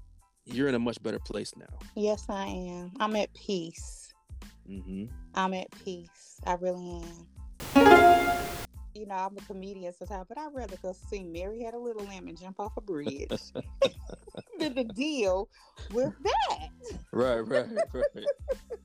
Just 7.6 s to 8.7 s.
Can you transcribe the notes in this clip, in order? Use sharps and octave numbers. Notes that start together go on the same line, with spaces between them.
C#4
A#4
G#4
F4
F5